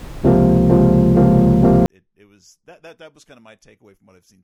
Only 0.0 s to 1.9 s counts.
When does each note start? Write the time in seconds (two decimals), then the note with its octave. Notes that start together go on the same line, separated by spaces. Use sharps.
0.24 C#2 C3 F3 A#3
0.69 C#2 C3 F3 A#3
1.16 C#2 C3 F3 A#3
1.63 C3 F3 A#3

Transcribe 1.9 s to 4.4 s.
it, it was that, that that was kind of my takeaway from what I've seen